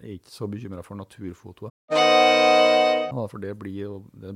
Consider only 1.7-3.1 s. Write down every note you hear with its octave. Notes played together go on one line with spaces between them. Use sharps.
D#3 B3 C5 D#5 F#5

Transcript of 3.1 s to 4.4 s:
da, for det blir, det